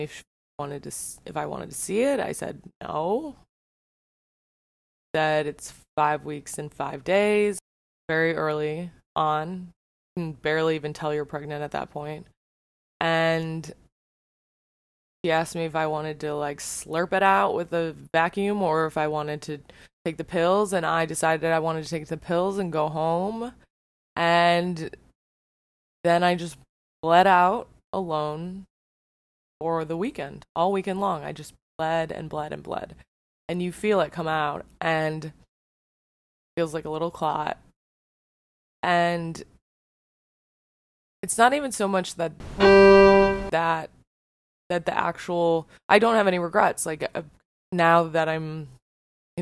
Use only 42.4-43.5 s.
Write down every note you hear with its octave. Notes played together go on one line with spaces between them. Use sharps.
G3 G4